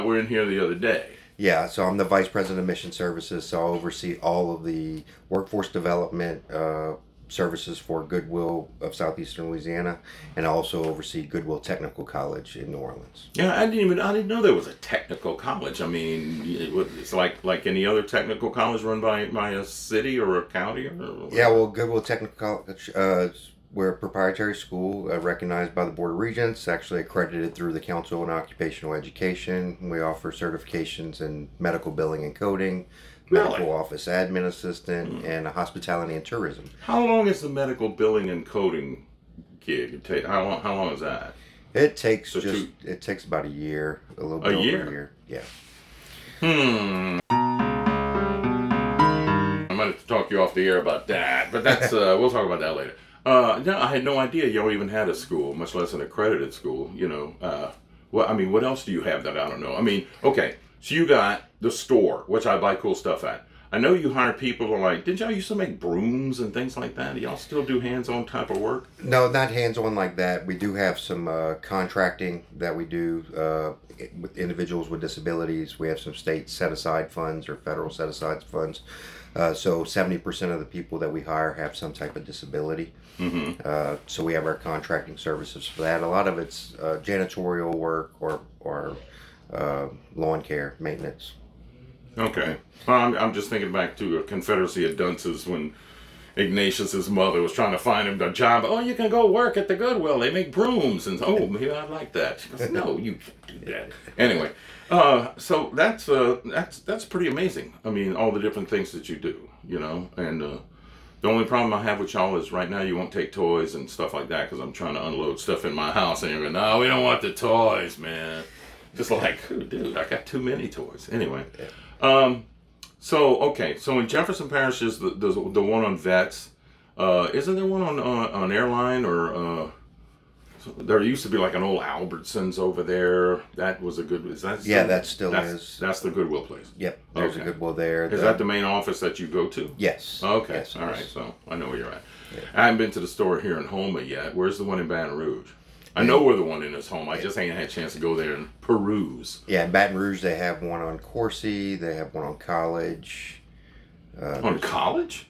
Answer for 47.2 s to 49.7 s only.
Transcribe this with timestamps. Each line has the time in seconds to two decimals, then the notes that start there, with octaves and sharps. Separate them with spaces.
47.30 B2 A#5
47.59 C#2
47.86 C#2
48.15 G3
48.43 B2
48.71 C#2
48.99 D#3 B5
49.27 G2